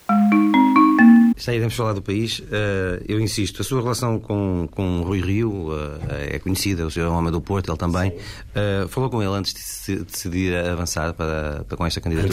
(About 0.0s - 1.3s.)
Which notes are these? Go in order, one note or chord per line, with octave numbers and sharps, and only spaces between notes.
G#3
D#4
C4
D#4
A#3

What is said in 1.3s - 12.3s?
Já iremos falar do país. Uh, eu insisto, a sua relação com, com Rui Rio uh, é conhecida, o senhor é um homem do Porto, ele também. Uh, falou com ele antes de se decidir avançar para, para com esta candidatura?